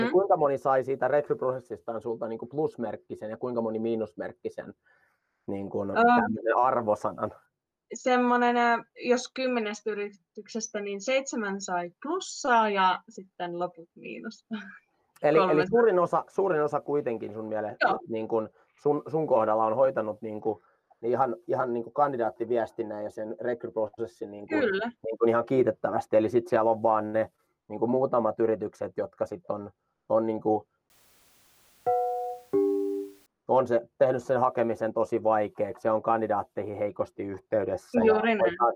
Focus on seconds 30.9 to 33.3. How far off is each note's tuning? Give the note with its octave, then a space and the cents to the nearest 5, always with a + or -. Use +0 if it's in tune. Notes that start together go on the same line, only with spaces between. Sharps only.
B4 +0 F#5 -25
D4 +0 G4 +20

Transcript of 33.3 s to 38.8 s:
on se, tehnyt sen hakemisen tosi vaikeaksi, se on kandidaatteihin heikosti yhteydessä juuri ja näin.